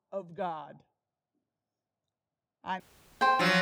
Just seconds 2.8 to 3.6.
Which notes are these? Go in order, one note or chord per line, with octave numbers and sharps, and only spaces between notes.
C5 G5
F3 F#3